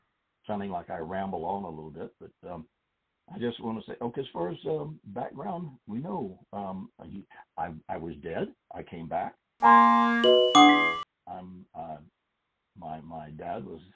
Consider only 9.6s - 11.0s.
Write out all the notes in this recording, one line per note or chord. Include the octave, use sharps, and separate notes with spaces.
A#3 G#5 A#5 C6
F#4 B4 D#5 F#7
E2 D4 G#4 F#5 C6 D6 D#6
B6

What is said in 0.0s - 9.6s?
sounding like I ramble on a little bit, but um, I just want to say, okay, as far as um, background, we know um, I, I was dead. I came back.